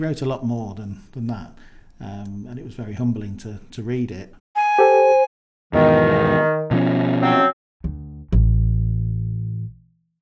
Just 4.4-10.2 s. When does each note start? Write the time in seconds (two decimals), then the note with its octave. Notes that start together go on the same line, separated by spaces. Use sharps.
4.55 G#5
4.79 G4 A4 C5
5.73 E2 G#2 B2 D#3
6.71 B2 F3 C#4
7.22 F#3 C4
7.84 D2
8.33 A1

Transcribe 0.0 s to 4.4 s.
wrote a lot more than than that. Um, and it was very humbling to, to read it.